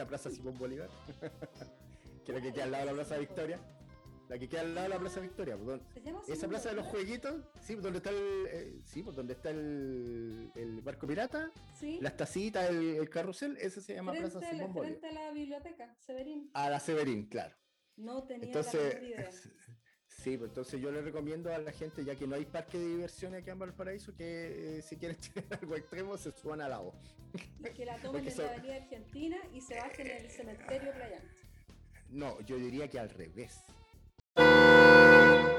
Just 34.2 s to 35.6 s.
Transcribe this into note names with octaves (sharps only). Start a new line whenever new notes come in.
D#2 F3 B4